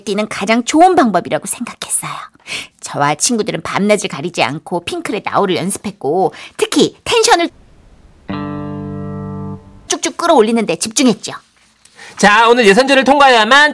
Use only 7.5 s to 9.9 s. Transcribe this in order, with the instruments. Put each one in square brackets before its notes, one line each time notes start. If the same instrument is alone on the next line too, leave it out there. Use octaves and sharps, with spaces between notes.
[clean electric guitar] G2 D3